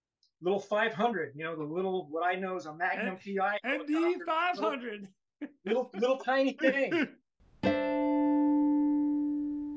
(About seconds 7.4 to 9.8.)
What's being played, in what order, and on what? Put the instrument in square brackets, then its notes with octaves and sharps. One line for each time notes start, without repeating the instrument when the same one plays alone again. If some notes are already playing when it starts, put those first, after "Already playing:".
[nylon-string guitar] D4 C5 E5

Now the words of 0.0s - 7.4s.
little 500. You know, the little what I know is a Magnum PI. MD 500. Little, little little tiny thing